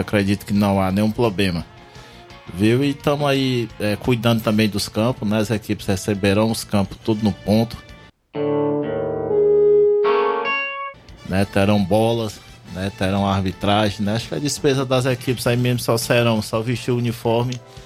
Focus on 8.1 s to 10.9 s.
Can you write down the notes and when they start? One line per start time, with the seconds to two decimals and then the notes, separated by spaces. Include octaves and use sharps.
8.35 A2 D3
8.83 D#2 A2
9.30 G#4
10.04 A3 A#3 C#4
10.45 C#5